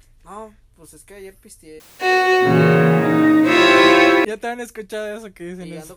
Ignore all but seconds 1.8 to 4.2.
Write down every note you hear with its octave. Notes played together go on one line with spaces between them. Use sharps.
F#4
A#2 C#3 E3
D#4
E4 F4 G4 C5 C#5 E5